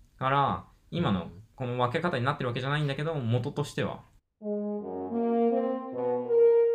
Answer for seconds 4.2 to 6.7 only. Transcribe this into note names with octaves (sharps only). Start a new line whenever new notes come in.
G#3
F#2
A#3
C4
B2
A#4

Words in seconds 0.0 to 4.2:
だから今のこの分け方になってるわけじゃないんだけど、元としては